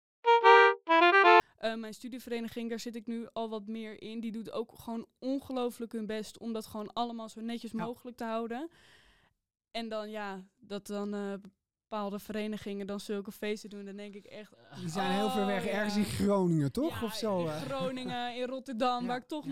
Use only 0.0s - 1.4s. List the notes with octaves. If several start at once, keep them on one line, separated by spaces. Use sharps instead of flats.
A#4
G4 A#4
E4
F4
G4
F4 A4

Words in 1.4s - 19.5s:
Eh, mijn studievereniging, daar zit ik nu al wat meer in. Die doet ook gewoon ongelooflijk hun best om dat gewoon allemaal zo netjes mogelijk te houden. En dan ja, dat dan bepaalde verenigingen dan zulke feesten doen, dan denk ik echt. Die zijn heel ver weg, Oh, ergens in Groningen, toch? Ja, of zo? In eh? Groningen, in Rotterdam, Ja, waar ik toch ja.